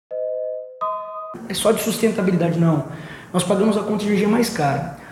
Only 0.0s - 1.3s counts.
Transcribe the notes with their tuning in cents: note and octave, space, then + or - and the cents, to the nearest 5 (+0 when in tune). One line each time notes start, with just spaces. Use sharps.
C5 -40 D#5 +0
D#5 +40 C6 -35 D#6 +0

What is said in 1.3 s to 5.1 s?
é só de sustentabilidade. Não. Nós pagamos a conta de energia mais cara.